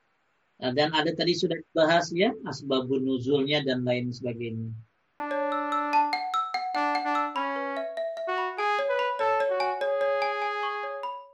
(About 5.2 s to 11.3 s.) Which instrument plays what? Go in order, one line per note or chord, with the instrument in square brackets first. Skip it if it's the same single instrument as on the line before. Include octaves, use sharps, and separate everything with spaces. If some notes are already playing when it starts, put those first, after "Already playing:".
Already playing: [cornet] D4 [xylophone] A5
[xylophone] C#5
E6
E6
A5
F#5
E6
F#5
[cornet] D4 [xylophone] F#5
[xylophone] F#5
[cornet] D4
[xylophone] E6
[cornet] C#4 [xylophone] B5
[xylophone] B4
E5
E5
E5
[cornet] F#4
[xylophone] B5
[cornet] G#4 [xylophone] G#5
[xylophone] C#5
[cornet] B4
[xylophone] B5
[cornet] A4 [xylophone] C#5
[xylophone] C#5
[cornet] F#4
[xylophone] G#5
[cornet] G#4 [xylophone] C#5
[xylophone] C#5
G#5
G#5
C#6
C#5
B5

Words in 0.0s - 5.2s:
Nah, dan ada tadi sudah dibahas ya asbabun nuzulnya dan lain sebagainya.